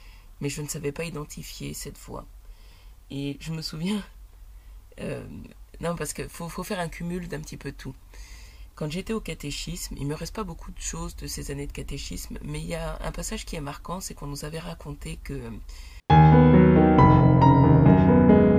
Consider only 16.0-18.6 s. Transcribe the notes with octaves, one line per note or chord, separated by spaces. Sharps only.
D#2 G#5
B3
F#3
D#3
F1 B5
F1
C#3 A#5
D#2
F#2
B3
G#3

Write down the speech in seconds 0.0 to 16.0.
Mais je ne savais pas identifier cette voix. Et je me souviens... Euh, non, parce qu'il faut, faire un cumul d'un petit peu tout. Quand j'étais au catéchisme, il me reste pas beaucoup de choses de ces années de catéchisme, mais il y a un passage qui est marquant, c'est qu'on nous avait raconté que euh,